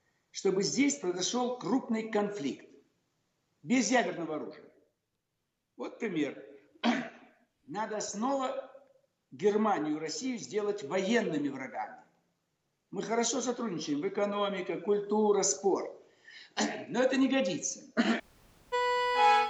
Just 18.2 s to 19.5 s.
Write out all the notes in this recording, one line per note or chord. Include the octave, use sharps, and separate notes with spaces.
B4
B3 A4 G#5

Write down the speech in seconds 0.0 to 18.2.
чтобы здесь произошел крупный конфликт, без ядерного оружия. Вот пример. Надо снова Германию и Россию сделать военными врагами. Мы хорошо сотрудничаем в экономике, культура, спорт. Но это не годится.